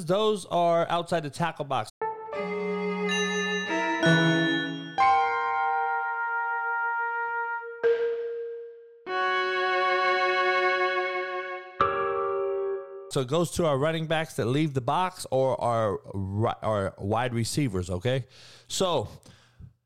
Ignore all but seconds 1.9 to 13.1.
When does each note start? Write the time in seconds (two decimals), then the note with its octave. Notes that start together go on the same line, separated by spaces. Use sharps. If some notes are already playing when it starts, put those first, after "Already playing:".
2.02 A4
2.33 F#3 G#4 D5
3.09 A6 F7
3.66 E4 A#4
4.03 C#3 E3 C#4 E4 F#6 A6
4.98 A#4 G5 C6 C#7
7.84 A#4
9.09 F#4 C#5
11.81 G4 A#4 C#5 D6 E6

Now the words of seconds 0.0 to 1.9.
Those are outside the tackle box.